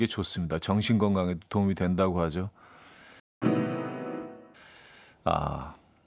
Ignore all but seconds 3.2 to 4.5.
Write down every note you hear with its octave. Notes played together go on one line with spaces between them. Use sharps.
A2 C3 D#3 E3 F#3 B3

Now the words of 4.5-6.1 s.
아,